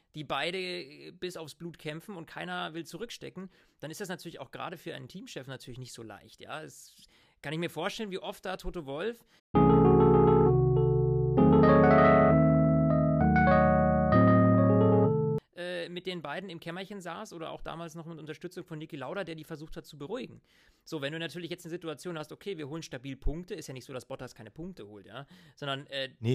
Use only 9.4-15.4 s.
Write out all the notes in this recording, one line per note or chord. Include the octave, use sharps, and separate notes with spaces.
C2 C3 E3 A3 C#4 G#4
A4
F#4
A4
G#4
A4
C2 C3 D#3 F#4
A4
E2 D#3 F#3 A3 C4 G#4
A4
D#5
C#5
F#5
E5
D#5
E5
D#2 D#3 A3 C4
D#5
D#2 D#3 F#3 A3 F#5
F#5
C#5
D#5
A2 F#3 C4 D#5
D#5
C#5
G#4
A4
G#4
C3 D#3 A3 A4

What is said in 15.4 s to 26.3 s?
äh, mit den beiden im Kämmerchen saß oder auch damals noch mit Unterstützung von Niki Lauda, der die versucht hat zu beruhigen. So, wenn du natürlich jetzt eine Situation hast, okay, wir holen stabil Punkte, ist ja nicht so, dass Bottas keine Punkte holt, ja, sondern äh, Nee.